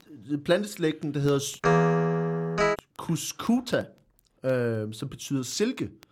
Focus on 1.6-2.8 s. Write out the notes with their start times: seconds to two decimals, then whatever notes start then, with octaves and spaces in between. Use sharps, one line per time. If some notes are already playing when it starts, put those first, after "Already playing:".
1.64 E2 A#3
2.58 G#3 E4